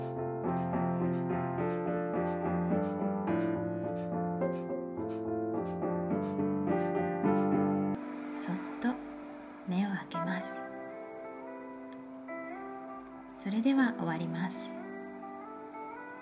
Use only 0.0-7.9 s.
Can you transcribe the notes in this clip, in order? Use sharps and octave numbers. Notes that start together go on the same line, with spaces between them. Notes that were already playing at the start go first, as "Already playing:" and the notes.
Already playing: C3 A3 F4
C3 A3 F4
F2 C3 F3 C4 F4
F2 C3 F3 C4 F4
C3 F3 C4 F4
C3 F3 C4 F4
F3 D4 A4
F3 D4 A4
F2 F3 D4 G4
F2 F3 D4 G4
G2 G3 D4 A4 D5
G2 G3 D4 A4 D5
A2 F3 D4
A2 F3 D4
F2 F3 D4 F4 A4
F2 F3 D4 F4 A4
F3 C4 G4 C5
F3 C4 G4 C5
A2 A3 F4
A2 A3 F4
F2 F3 D4 G4
F2 F3 D4 G4
G2 D3 A3
G2 D3 A3
F3 D4 G4
F3 D4 G4
G2 D3 G3 F4 A4
G2 D3 G3 F4 A4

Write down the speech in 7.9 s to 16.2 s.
そっと目を開けます。それでは終わります。